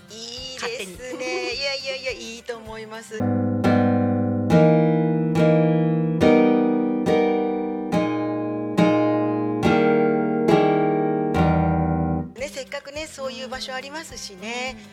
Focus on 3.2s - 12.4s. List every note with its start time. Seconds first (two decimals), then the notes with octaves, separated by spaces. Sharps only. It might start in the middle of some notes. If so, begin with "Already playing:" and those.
Already playing: G#2 G3 B3
3.64 G#2 G3 B3
4.50 E3 A#3 D#4
5.35 E3 A#3 D#4
6.21 G3 B3 D#4 A#4
7.06 G3 B3 D#4 A#4
7.92 A#2 G#3 D#4
8.77 A#2 G#3 D#4
9.63 D#3 G3 A#3 E4 G#4
10.48 D#3 G3 A#3 E4 G#4
11.34 E2 D#3 G3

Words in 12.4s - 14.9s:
ね。せっかくね、そういう場所ありますしね。